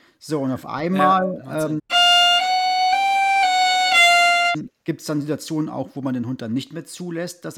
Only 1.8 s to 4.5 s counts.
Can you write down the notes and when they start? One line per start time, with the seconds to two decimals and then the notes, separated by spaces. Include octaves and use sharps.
1.91 F5
2.41 F#5
2.92 G5
3.43 F#5
3.93 F5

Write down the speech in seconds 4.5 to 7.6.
ähm, gibt es dann Situationen auch, wo man den Hund dann nicht mehr zulässt, dass